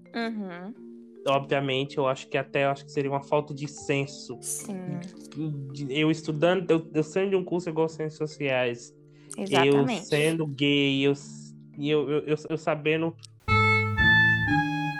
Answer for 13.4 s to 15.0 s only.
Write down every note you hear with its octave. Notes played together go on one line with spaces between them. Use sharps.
G#2 A4
D#2 A2 E3 A5
D#3 D4 G#5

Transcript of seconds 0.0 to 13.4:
Uhum. Obviamente, eu acho que até acho que seria uma falta de senso. Sim. Eu estudando, eu, eu sendo de um curso igual Ciências Sociais, Exatamente. eu sendo gay, eu, eu, eu, eu sabendo